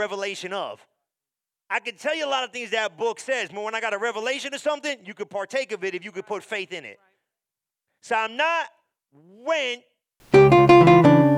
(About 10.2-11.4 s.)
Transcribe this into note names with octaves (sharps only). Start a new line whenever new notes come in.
C#2 G4
F4
C#2
F4
E3
F4
C#3 D4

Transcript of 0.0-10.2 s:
revelation of. I can tell you a lot of things that book says, but when I got a revelation of something, you could partake of it if you could put faith in it. So I'm not went,